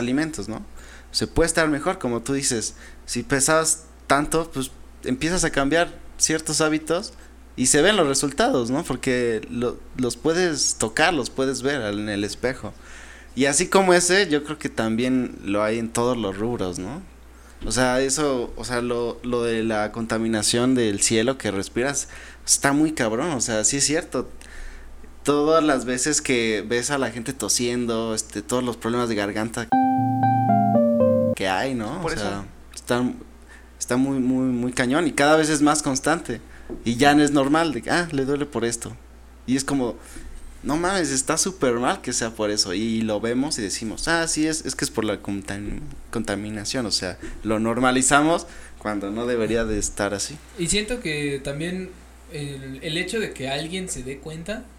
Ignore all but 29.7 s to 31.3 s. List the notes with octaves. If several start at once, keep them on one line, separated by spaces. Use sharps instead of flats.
C4 G5
A#2
A#2 G5
G#3 F5
A#3 D5
G#2 C5